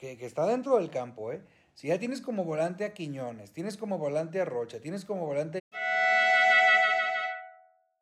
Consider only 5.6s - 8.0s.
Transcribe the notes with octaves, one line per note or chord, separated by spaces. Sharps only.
E5 F#5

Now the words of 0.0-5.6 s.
está dentro del campo, ¿eh? Si ya tienes como volante a Quiñones, tienes como volante a Rocha, tienes como volante